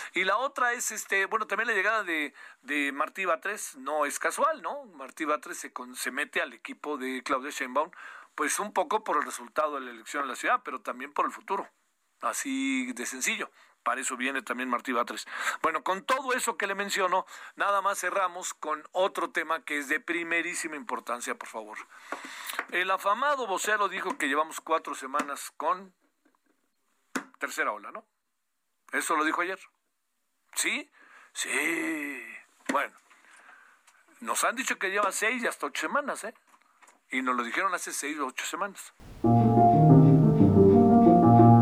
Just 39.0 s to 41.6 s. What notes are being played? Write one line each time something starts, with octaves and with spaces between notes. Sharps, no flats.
A#2
A3
F4
D#3
C3
C3
A3
G2
G3
A#3
A#3
F3
A#2
A#2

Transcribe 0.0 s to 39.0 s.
Y la otra es, este, bueno, también la llegada de, de Martí Batres no es casual, ¿no? Martí Batres se, se mete al equipo de Claudia Sheinbaum, pues un poco por el resultado de la elección en la ciudad, pero también por el futuro. Así de sencillo. Para eso viene también Martí Batres. Bueno, con todo eso que le menciono, nada más cerramos con otro tema que es de primerísima importancia, por favor. El afamado vocero dijo que llevamos cuatro semanas con tercera ola, ¿no? Eso lo dijo ayer. ¿Sí? Sí. Bueno, nos han dicho que lleva seis y hasta ocho semanas, ¿eh? Y nos lo dijeron hace seis o ocho semanas.